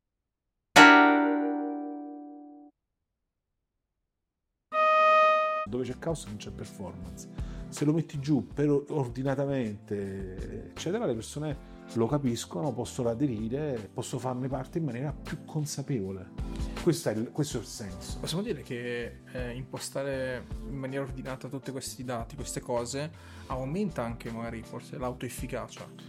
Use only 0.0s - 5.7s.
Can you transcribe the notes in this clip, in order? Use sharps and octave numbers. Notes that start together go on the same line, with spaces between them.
D4 E4 F#4 G4 A#4
D#5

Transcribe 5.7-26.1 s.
Dove c'è caos non c'è performance. Se lo metti giù per ordinatamente, eccetera, le persone lo capiscono, possono aderire, possono farne parte in maniera più consapevole questo è, il, questo è il senso. Possiamo dire che eh, impostare in maniera ordinata tutti questi dati, queste cose, aumenta anche magari forse l'autoefficacia?